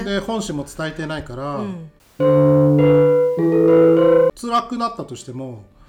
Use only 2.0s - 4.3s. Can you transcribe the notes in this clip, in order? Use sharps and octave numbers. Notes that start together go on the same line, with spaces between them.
D3 C5
B4
E3 G#4
A4
B4
B4
C5